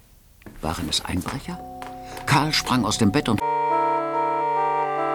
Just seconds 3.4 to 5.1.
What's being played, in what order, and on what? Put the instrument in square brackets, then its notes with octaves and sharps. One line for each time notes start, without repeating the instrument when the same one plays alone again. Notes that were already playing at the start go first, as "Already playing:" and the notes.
Already playing: [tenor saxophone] D3 [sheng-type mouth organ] A#4
[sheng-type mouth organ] E4
A#4
G4
E4